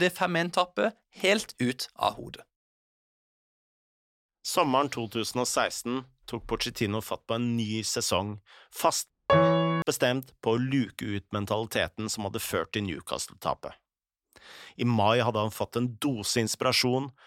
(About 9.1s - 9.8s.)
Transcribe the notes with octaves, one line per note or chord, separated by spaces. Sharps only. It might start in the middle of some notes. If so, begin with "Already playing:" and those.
E3 C#5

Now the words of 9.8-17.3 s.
bestemt på å luke ut mentaliteten som hadde ført til Newcastle-tapet. I mai hadde han fått en dose inspirasjon